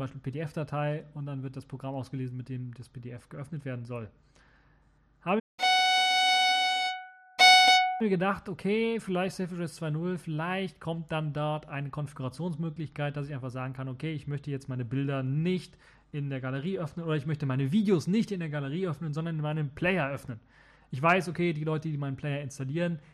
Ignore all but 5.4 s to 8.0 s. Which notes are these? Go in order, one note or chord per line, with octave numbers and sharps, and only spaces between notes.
F#5
F#5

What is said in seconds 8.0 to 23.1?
mir gedacht, okay, vielleicht SafeOS 2.0, vielleicht kommt dann dort eine Konfigurationsmöglichkeit, dass ich einfach sagen kann, okay, ich möchte jetzt meine Bilder nicht in der Galerie öffnen oder ich möchte meine Videos nicht in der Galerie öffnen, sondern in meinem Player öffnen. Ich weiß, okay, die Leute, die meinen Player installieren,